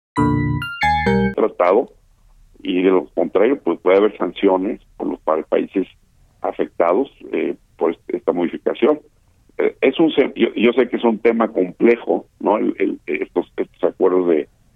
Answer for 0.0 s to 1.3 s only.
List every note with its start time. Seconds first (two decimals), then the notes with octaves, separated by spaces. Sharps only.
0.16 B1 E2 A#2 D3 B5 B6
0.62 F6
0.81 D#2 G#5 G#6 A6 C7 C#7
1.06 B1 G3 A#4 G#5 G6 C#7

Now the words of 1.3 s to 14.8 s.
tratado y de lo contrario pues puede haber sanciones por los países afectados por esta modificación. Es un yo, yo sé que es un tema complejo no El- estos estos acuerdos de,